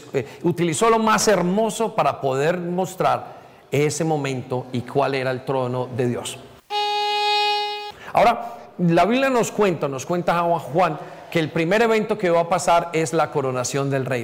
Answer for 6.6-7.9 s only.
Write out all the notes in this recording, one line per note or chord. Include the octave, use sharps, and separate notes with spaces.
G#4